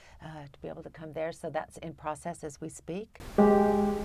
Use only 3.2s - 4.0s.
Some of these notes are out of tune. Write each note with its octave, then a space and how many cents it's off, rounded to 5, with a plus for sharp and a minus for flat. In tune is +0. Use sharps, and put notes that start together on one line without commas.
G#3 +0 G4 +0